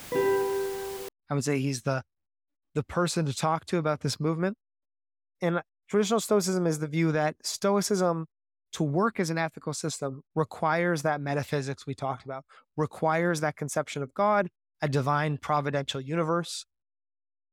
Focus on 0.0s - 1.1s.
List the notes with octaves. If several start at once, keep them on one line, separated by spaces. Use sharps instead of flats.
G4 B4